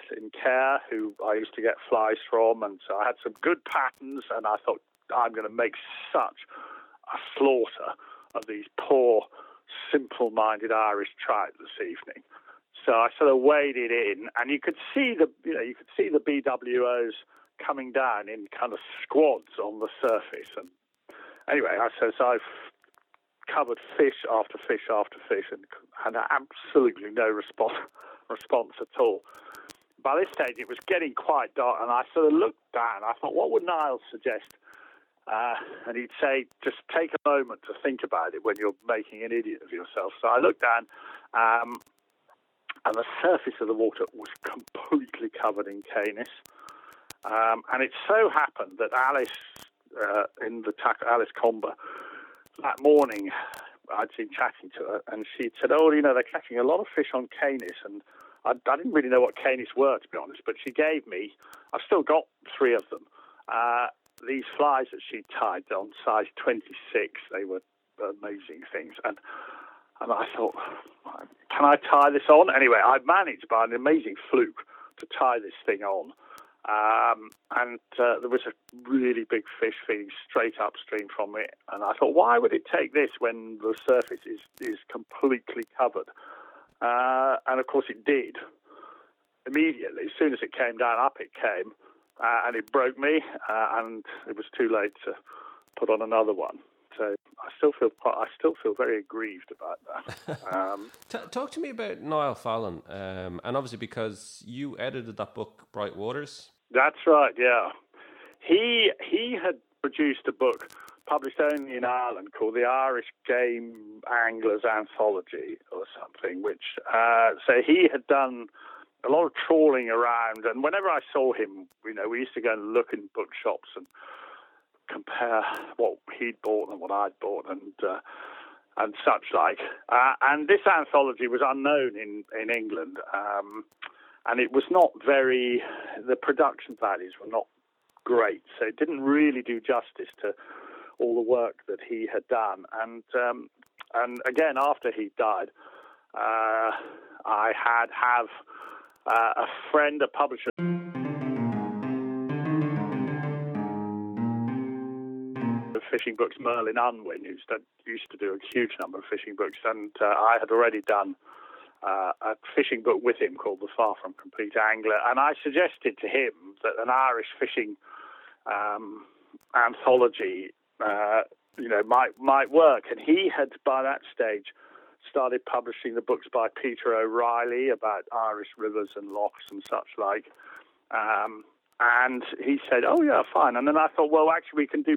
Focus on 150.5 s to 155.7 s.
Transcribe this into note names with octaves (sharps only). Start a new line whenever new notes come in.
F3
C3
D3
C3
A#2
G#2
C3
D3
D#3
D3
G#2
C3
D3
D3
G#2
A#2
C3
C3
A#2